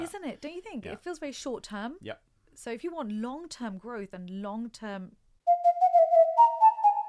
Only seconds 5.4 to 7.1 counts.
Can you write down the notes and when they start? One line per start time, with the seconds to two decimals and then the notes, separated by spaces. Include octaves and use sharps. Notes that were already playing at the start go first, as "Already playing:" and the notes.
5.47 F5
5.64 F5
5.81 F#5
5.93 F5
5.98 E5
6.11 F5
6.15 E5
6.38 A#5
6.61 A5
6.83 G#5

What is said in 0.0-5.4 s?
Isn't it? Don't you think Yeah. it feels very short term? Yep. So if you want long term growth and long term